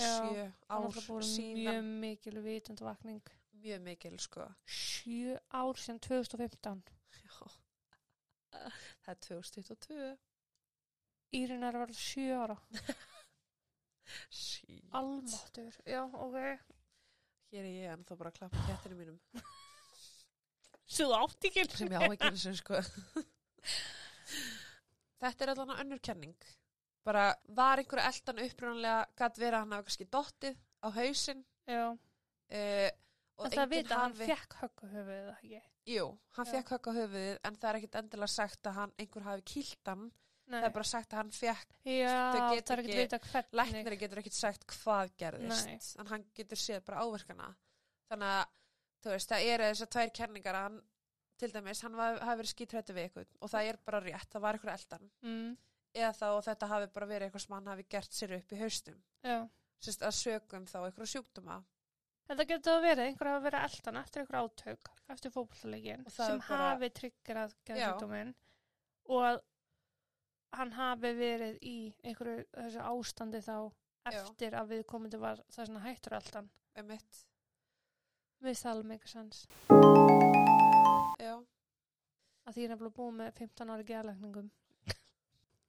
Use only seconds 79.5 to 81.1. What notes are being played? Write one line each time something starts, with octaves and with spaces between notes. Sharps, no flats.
D#3 G#3 C#4 G#4
C6
A5
F#5
F#5
G#5
A5
A5
A5
C6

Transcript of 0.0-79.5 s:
sjö ár síðan, mjög mikil vitundvakning. mjög mikil, sko. Sjö ár síðan 2015. Já. Það er 2022. Írin er verða sjö ára. Shit. Almáttur. Já, ok. Hér er ég en þá bara að klappa kettinu mínum, Svo átt ekki. sem ég á ekki eins og sko. Þetta er allan önnur kenning. Bara var einhver eldan upprunanlega, gætt verið að hann hafa kannski dottið á hausinn. Já. Uh, og En það vita að hann hafi- fekk höggu höfuðið, eða ekki? Jú, hann Já. fekk högg á höfuðið en það er ekkit endilega sagt að hann, einhver hafi kýlt hann. Nei. Það er bara sagt að hann fekk, Já, það er ekki ekki- vita hvernig. læknir getur ekkit sagt hvað gerðist. Nei. En hann getur séð bara áverkana. Þannig að, veist, það eru þessar tvær kenningar að hann til dæmis, hann hafi verið skítrættu við ykkur og það er bara rétt, það var eitthvað eldan mm, eða þá þetta hafi bara verið eitthvað sem hann hafi gert sér upp í haustum já. Sist að sögum þá eitthvað sjúkdóma Þetta getur verið, einhver hafa verið eldan eftir einhver átök, eftir það sem er bara- hafi tryggerað geðsjúkdóminn og að hann hafi verið í einhverju þessu ástandi þá Já. eftir að við var þess að hættur eldan. um mitt, Við það alveg ekki sens.